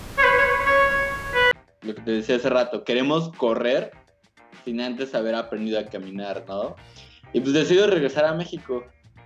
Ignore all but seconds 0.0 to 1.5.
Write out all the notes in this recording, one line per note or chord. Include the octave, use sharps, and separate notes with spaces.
C#5
B4
C#5
C#5
B4